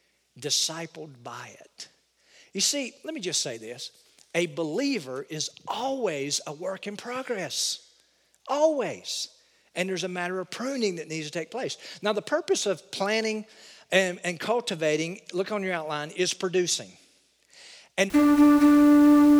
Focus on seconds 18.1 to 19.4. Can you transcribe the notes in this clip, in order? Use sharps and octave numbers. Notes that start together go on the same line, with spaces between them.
D4
D4
D4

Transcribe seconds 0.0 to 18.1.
discipled by it. You see, let me just say this a believer is always a work in progress. Always and there's a matter of pruning that needs to take place. Now, the purpose of planting and, and cultivating, look on your outline, is producing. And